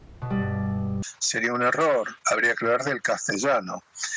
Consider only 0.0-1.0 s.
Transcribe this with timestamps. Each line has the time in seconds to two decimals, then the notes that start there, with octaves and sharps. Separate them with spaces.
0.22 B2
0.30 G3
0.39 G2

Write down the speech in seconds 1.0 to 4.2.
sería un error, habría que hablar del castellano.